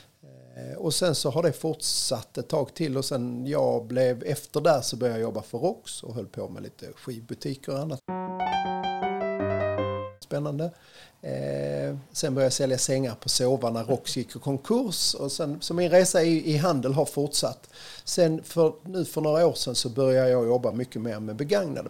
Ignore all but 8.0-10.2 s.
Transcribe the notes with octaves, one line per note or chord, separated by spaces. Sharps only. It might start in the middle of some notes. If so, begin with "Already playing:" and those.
F#3
F#3
F#5
F#3 A5
G5
F#3 G5
F#3 G5
G3 F#5
G3 E5
G2 D#5
E5
G3 D#5
G2 C5